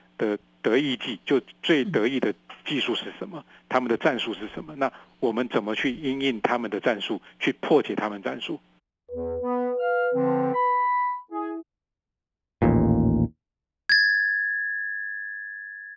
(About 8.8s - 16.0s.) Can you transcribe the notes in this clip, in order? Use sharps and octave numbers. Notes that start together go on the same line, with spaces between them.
E2 B4
B3
F5 F6
D3 F3 C4
B5
E4 G#4
A1 D#2 A#2
G#6 A6